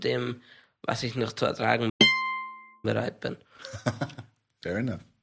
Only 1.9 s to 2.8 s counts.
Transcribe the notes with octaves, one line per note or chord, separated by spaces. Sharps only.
C6